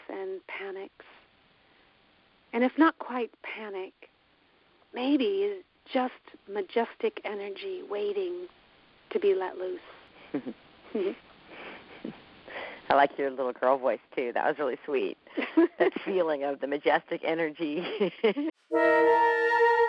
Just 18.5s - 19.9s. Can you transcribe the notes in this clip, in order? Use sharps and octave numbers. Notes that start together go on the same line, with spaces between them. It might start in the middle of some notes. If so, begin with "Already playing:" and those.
E4 A#4 D#5 E5
A#4 A5 A#5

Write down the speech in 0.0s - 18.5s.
and panics. And if not quite panic, maybe just majestic energy waiting to be let loose. I like your little girl voice too. That was really sweet. that feeling of the majestic energy.